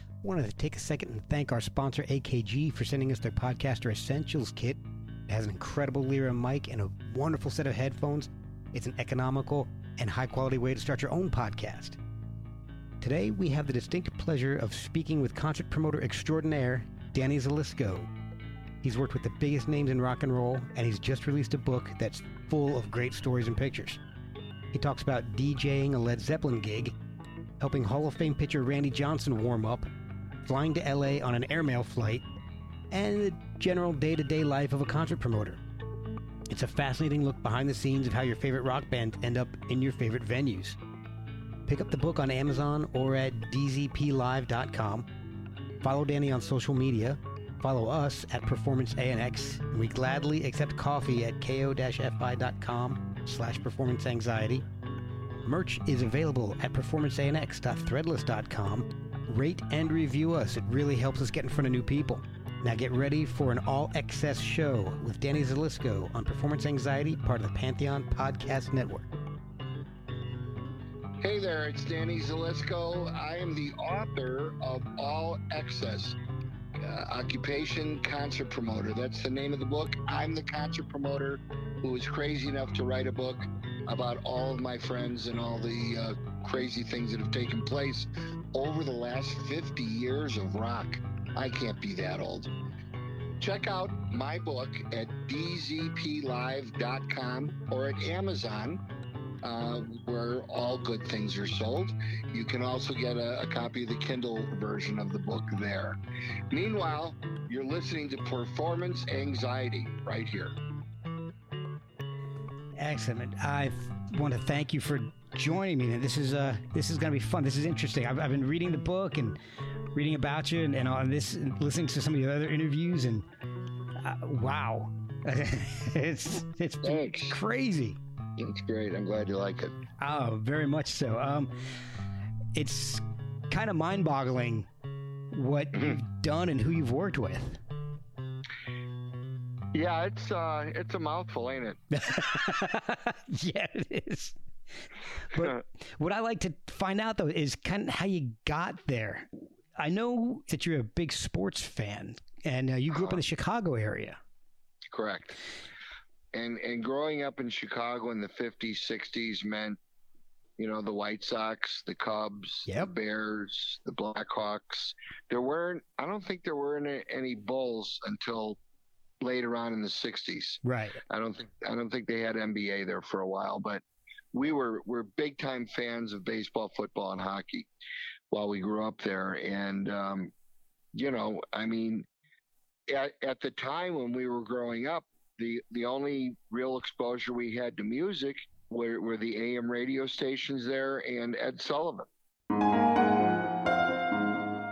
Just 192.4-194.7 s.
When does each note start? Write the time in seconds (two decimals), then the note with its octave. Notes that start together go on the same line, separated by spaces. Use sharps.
192.50 G#2
192.61 G#5
192.72 A#3
192.96 G#2 F#5
193.19 F3
193.42 F3
193.65 C4 F5
193.89 C4
194.12 G#2
194.35 G#2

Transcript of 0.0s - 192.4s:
wanted to take a second and thank our sponsor, AKG, for sending us their Podcaster Essentials kit. It has an incredible Lyra mic and a wonderful set of headphones. It's an economical and high quality way to start your own podcast. Today, we have the distinct pleasure of speaking with concert promoter extraordinaire, Danny Zelisko. He's worked with the biggest names in rock and roll, and he's just released a book that's full of great stories and pictures. He talks about DJing a Led Zeppelin gig, helping Hall of Fame pitcher Randy Johnson warm up, flying to LA on an airmail flight, and the general day to day life of a concert promoter. It's a fascinating look behind the scenes of how your favorite rock band end up in your favorite venues. Pick up the book on Amazon or at dzplive.com. Follow Danny on social media. Follow us at Performance ANX. We gladly accept coffee at ko-fi.com slash performance anxiety. Merch is available at performanceanx.threadless.com. Rate and review us. It really helps us get in front of new people. Now get ready for an all access show with Danny Zelisko on Performance Anxiety, part of the Pantheon Podcast Network. Hey there, it's Danny Zelisko. I am the author of All Excess, uh, Occupation Concert Promoter. That's the name of the book. I'm the concert promoter who was crazy enough to write a book about all of my friends and all the uh, crazy things that have taken place over the last 50 years of rock. I can't be that old. Check out my book at dzplive.com or at Amazon, uh, where all good things are sold. You can also get a, a copy of the Kindle version of the book there. Meanwhile, you're listening to Performance Anxiety right here. Excellent. I want to thank you for joining me. This is uh, this is going to be fun. This is interesting. I've, I've been reading the book and reading about you and, and on this, and listening to some of the other interviews, and uh, wow, it's it's Thanks. crazy. It's great. I'm glad you like it. Oh, very much so. Um, it's kind of mind-boggling what you've done and who you've worked with. Yeah, it's uh, it's a mouthful, ain't it? yeah, it is. But what I like to find out though is kind of how you got there. I know that you're a big sports fan, and uh, you grew up in the Chicago area. Correct. And and growing up in Chicago in the 50s, 60s meant, you know, the White Sox, the Cubs, the Bears, the Blackhawks. There weren't. I don't think there were any, any Bulls until later on in the 60s. Right. I don't think I don't think they had NBA there for a while, but we were we're big time fans of baseball, football, and hockey while we grew up there. And um, you know, I mean, at at the time when we were growing up, the the only real exposure we had to music were, were the AM radio stations there and Ed Sullivan.